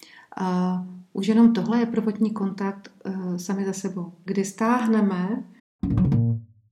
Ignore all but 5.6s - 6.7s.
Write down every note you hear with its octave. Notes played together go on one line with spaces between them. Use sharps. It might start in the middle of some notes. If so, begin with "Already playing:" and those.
F#2
A#2
F#3
C3
A#2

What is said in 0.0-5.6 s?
Uh, už jenom tohle je prvotní kontakt uh, sami za sebou, kdy stáhneme